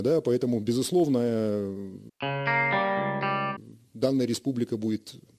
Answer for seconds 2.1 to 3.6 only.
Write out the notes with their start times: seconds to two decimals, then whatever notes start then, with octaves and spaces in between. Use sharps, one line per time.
2.22 C#3
2.47 A#3
2.73 G3
2.97 C#2
3.23 G3